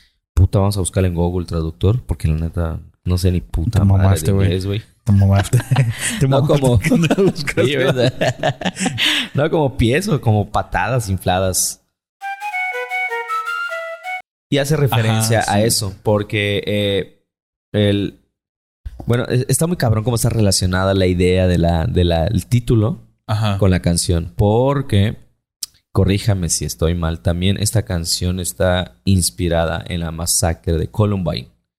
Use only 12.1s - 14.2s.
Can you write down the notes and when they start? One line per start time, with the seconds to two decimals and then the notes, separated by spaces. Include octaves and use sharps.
12.22 G5
12.41 G#5
12.52 F#5
12.73 B4
12.90 F#5
13.10 A#4
13.28 E6
13.46 F6
13.70 E5
14.04 F#5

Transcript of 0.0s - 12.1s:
Puta, vamos a buscar en Google Traductor, porque la neta No sé ni puta Te madre mamaste, de güey. inglés, güey. Te mamaste. Te No mamaste. como... Sí, no como pies o como patadas infladas.